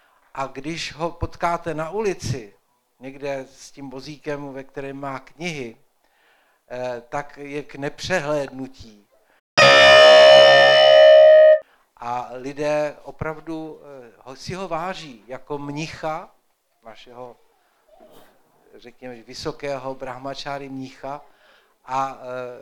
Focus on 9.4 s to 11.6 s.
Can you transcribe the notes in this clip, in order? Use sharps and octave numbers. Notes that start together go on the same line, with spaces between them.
C#5 D#5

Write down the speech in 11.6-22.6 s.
a lidé opravdu eh, si ho váží jako mnicha, našeho, řekněme, vysokého brahmačáry mnicha a eh,